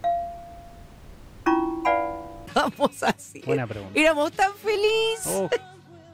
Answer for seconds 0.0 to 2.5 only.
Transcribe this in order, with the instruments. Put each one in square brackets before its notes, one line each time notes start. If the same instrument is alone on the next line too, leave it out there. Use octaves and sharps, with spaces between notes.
[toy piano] F5
C#4 D4 E4 F4 A#5 C#6
B4 D5 F5 F#5 G#5 B5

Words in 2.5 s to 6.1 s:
Estábamos así. Buena pregunta. Éramos tan felices, Oh,